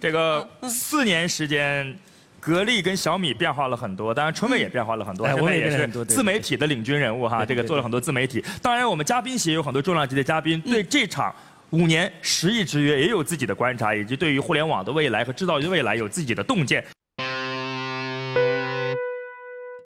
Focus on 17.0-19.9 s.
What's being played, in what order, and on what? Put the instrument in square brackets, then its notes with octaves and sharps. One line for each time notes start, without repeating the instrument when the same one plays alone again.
[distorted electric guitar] C3
[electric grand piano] B4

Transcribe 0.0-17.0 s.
这个四年时间，格力跟小米变化了很多，当然春妹也变化了很多，我也是自媒体的领军人物哈，这个做了很多自媒体。当然，我们嘉宾席有很多重量级的嘉宾，对这场五年十亿之约也有自己的观察，以及对于互联网的未来和制造业未来有自己的洞见。